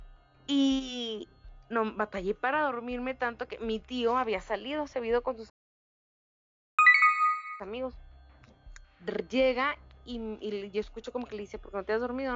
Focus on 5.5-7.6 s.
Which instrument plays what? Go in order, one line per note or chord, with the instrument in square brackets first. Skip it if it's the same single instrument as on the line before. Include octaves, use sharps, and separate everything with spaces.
[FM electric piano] D#6
B6
C#7
D#6